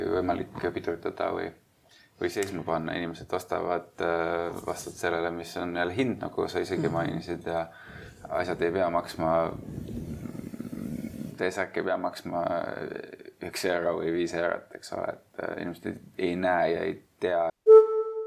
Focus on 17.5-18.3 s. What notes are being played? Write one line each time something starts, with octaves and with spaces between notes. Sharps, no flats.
A4